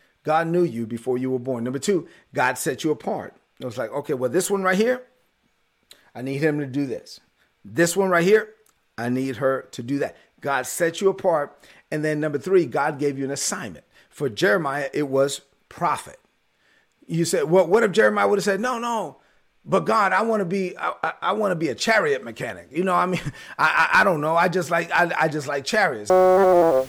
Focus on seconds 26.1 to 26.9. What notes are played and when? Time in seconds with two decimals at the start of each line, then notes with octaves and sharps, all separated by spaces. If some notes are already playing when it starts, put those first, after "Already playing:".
Already playing: F#3
26.38 G3
26.44 F#3
26.53 F3
26.62 E3
26.71 C3